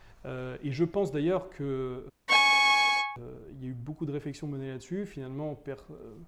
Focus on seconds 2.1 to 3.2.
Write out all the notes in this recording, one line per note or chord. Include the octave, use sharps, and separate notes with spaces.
G#5 C#6